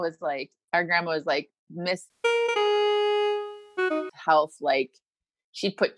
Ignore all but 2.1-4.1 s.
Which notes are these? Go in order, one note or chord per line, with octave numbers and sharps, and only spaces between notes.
A#4
A#4
G#4
F#4
D#4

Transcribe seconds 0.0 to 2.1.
was like our grandma was like Miss